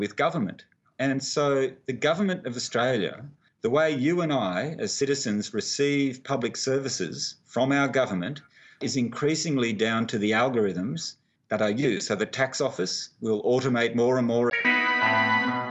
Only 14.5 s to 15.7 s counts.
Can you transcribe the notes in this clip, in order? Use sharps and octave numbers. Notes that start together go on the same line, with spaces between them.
A#4 C#5
B3 D#4 E4 B5
A2 C4
B2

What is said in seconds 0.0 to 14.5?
with government, and so the government of Australia, the way you and I as citizens receive public services from our government, is increasingly down to the algorithms that are used. So the tax office will automate more and more